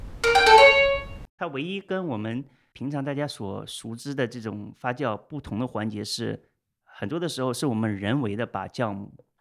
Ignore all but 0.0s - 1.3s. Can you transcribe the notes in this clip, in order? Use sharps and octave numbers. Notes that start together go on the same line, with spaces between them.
A#4
G5
A4
C#5